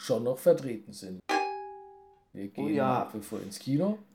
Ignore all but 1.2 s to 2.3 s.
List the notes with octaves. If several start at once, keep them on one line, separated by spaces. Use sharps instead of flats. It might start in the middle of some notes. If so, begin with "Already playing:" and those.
G4 G#5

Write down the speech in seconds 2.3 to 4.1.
Wir gehen oh ja. nach wie vor ins Kino.